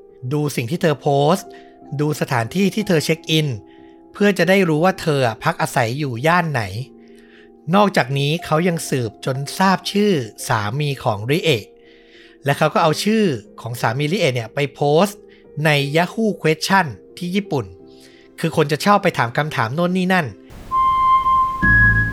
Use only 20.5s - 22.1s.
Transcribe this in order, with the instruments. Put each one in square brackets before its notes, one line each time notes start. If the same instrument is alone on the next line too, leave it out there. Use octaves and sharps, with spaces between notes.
[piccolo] C6
[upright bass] A1 [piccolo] G#6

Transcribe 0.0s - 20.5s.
ดูสิ่งที่เธอโพสต์ดูสถานที่ที่เธอเช็คอินเพื่อจะได้รู้ว่าเธอพักอาศัยอยู่ย่านไหนนอกจากนี้เขายังสืบจนทราบชื่อสามีของริเอะและเขาก็เอาชื่อของสามีริเอะเนี่ยไปโพสต์ ใน Yahoo Question ที่ญี่ปุ่นคือคนจะชอบไปถามคำถามโน่นนี่นั่น